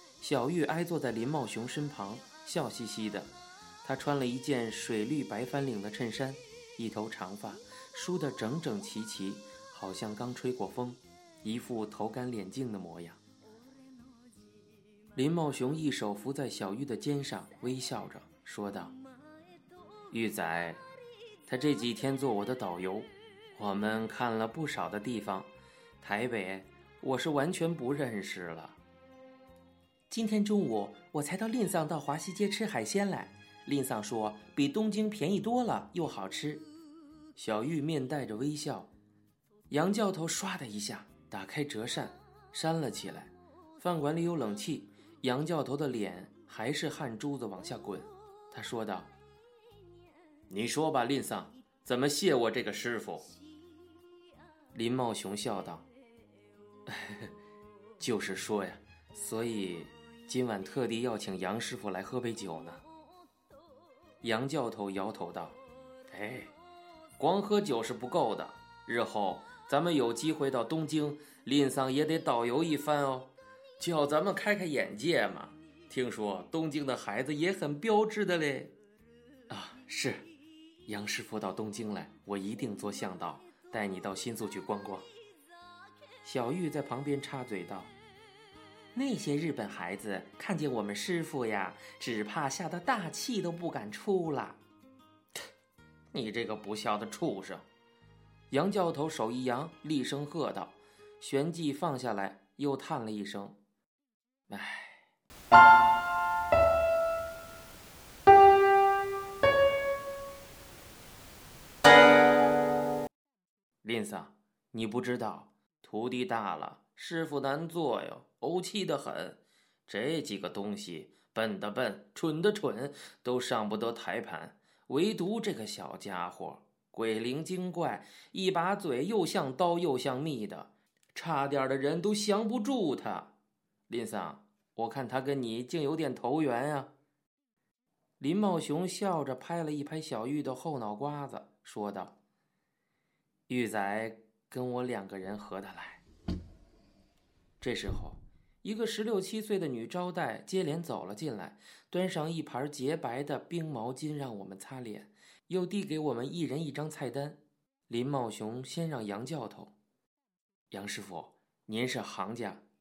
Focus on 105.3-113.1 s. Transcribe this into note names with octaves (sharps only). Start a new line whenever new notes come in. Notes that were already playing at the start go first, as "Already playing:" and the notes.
F5 A5 C6 F6
E5
G4
C#5
D3 B3 G#4 A#4 D#5 F#5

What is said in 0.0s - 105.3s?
小玉挨坐在林茂雄身旁，笑嘻嘻的。他穿了一件水绿白翻领的衬衫，一头长发梳得整整齐齐，好像刚吹过风，一副头干脸净的模样。林茂雄一手扶在小玉的肩上，微笑着说道：“玉仔，他这几天做我的导游，我们看了不少的地方。台北，我是完全不认识了。今天中午我才到吝丧到华西街吃海鲜来，吝丧说比东京便宜多了，又好吃。”小玉面带着微笑，杨教头唰的一下打开折扇，扇了起来。饭馆里有冷气。杨教头的脸还是汗珠子往下滚，他说道：“你说吧，林桑，怎么谢我这个师傅？”林茂雄笑道：“就是说呀，所以今晚特地要请杨师傅来喝杯酒呢。”杨教头摇头道：“哎，光喝酒是不够的，日后咱们有机会到东京，林桑也得导游一番哦。”叫咱们开开眼界嘛！听说东京的孩子也很标致的嘞。啊，是，杨师傅到东京来，我一定做向导，带你到新宿去逛逛。小玉在旁边插嘴道：“那些日本孩子看见我们师傅呀，只怕吓得大气都不敢出了。”你这个不孝的畜生！杨教头手一扬，厉声喝道，旋即放下来，又叹了一声。唉，